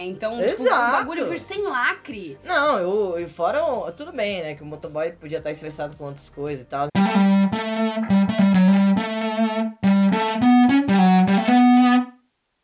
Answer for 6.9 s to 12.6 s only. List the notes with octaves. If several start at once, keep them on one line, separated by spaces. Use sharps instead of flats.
G3
A3
G3
A3
G3
A3
G3
F#3
G3
A3
G3
A3
B3
C#4
G3
F#3
G3
A3
B3